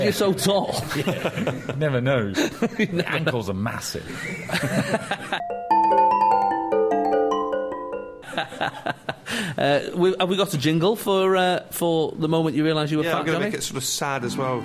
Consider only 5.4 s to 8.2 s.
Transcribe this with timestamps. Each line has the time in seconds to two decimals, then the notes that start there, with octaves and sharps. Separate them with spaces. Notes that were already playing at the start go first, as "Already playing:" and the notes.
Already playing: F5
5.50 B4
5.70 E4 A5
5.84 A5
5.90 G4 C5
5.98 A5
6.11 F4 B5
6.21 A5
6.31 B4 G5
6.42 G5
6.51 E4
6.72 A4 C5
6.91 D4 F5
7.05 G5
7.12 A4 C5
7.31 F4 C6
7.53 C5
7.72 F4
7.93 B4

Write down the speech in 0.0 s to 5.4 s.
you're so tall, never knows. Ankles are massive.